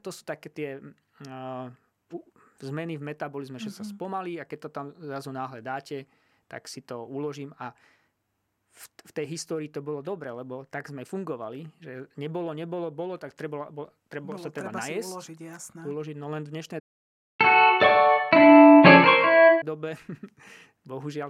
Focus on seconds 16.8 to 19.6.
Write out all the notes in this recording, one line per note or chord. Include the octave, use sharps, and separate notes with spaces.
F#4 A4
A4 D5 F#5 C#6
D4 E4
F3 C#4 G#4 A4 D5
A#4 C5 C#6
E4